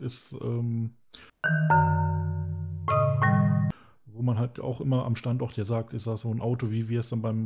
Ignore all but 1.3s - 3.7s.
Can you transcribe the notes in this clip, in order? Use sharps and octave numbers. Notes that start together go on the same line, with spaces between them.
D#3 E3
F#2 D3
A2 C#3 D#5 D#6
A2 D#3 G3